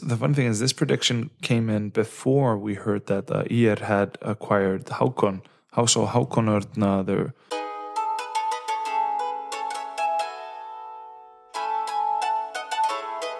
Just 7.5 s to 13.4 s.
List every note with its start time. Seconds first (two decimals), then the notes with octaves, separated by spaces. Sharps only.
7.51 D#4 G#4 B4 D#5
7.96 A4
8.19 B4
8.35 A4 C#5
8.51 B4 D#5
8.68 A4 C#5
8.85 A3 C#4 G#4 A4
9.19 B4
9.52 A4 C#5
9.70 F#5
9.74 C#5 E5
9.98 E5 G#5
10.19 B3 F#4 A4 E5 G#5
11.54 A3 C#4 E4 A4 G#5 B5
11.87 G#5 B5
12.22 F#5 A5
12.55 D#5 F#5
12.71 F#5 A5
12.84 D#5
12.89 A3 E4 G#4 A4 C#5
13.22 B4 D#5